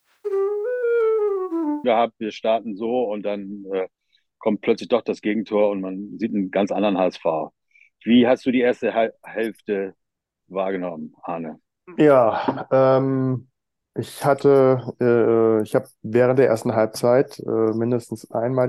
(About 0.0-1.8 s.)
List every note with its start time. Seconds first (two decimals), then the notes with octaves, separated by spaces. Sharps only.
0.25 G#4
0.30 G4
0.47 G#4
0.65 B4
0.83 A#4
1.01 A4
1.19 G#4
1.28 G4
1.37 F#4
1.50 E4
1.63 D4